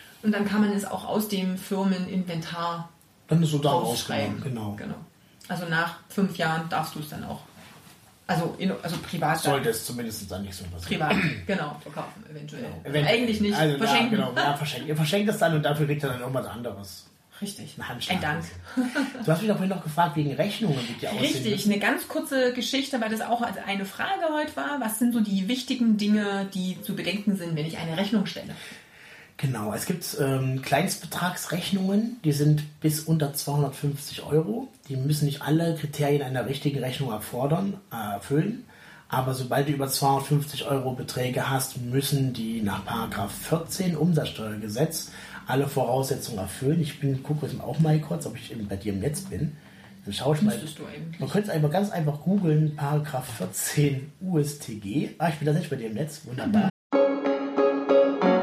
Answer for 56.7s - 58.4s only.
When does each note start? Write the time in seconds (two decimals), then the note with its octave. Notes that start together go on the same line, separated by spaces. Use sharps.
56.93 C#4 G#4 C#5
57.25 C#4 G#4 C#5
57.57 C#4 G#4 C#5
57.89 C#4 G#4 C#5
58.22 F#3 A#3 C#4